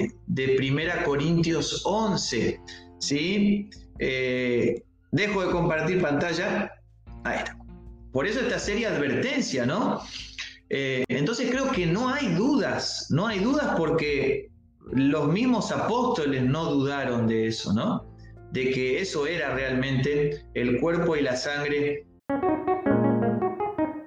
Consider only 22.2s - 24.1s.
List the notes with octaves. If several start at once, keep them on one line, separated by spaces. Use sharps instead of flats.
C#4
F#4
D#4
F#4
A#2 G#3 C#4
C#4
A#3
F#4
G#4
D#4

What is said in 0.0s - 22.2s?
de Primera Corintios 11, ¿sí? Eh, dejo de compartir pantalla, ahí está. Por eso esta seria advertencia, ¿no? Eh, entonces creo que no hay dudas, no hay dudas porque los mismos apóstoles no dudaron de eso, ¿no? De que eso era realmente el cuerpo y la sangre